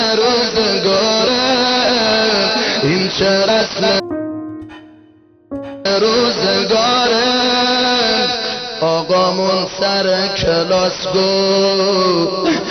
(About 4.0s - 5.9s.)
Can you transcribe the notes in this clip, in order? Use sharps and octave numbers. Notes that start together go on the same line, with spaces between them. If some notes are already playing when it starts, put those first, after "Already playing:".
Already playing: F4
D#4
C#4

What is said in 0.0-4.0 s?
روزگاره این چه رسم